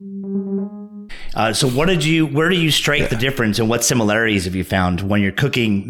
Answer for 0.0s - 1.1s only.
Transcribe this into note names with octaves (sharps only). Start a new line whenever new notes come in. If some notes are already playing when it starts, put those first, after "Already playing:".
Already playing: G3
G3
G#3
G3
G#3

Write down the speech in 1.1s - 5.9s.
Uh, so, what did you? Where do you strike the difference, and what similarities have you found when you're cooking